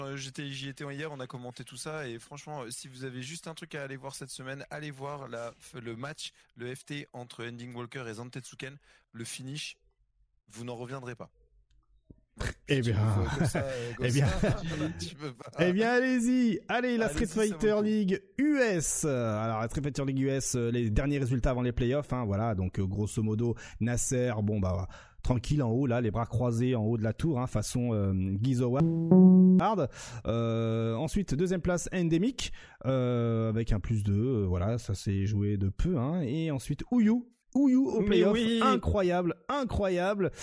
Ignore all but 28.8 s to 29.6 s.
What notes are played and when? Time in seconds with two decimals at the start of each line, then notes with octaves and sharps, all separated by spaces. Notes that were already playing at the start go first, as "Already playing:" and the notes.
Already playing: E3
29.11 F#3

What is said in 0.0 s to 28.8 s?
J'étais, j'y étais hier, on a commenté tout ça et franchement, si vous avez juste un truc à aller voir cette semaine, allez voir la, le match, le FT entre Ending Walker et Zantetsuken, le finish, vous n'en reviendrez pas. Eh bien, euh, eh bien. Eh bien, allez-y, allez la Street Fighter. League US. Alors, la Street Fighter League US, euh, les derniers résultats avant les playoffs, hein, voilà. Donc, euh, grosso modo, Nasser, bon bah tranquille en haut là, les bras croisés en haut de la tour, hein, façon euh.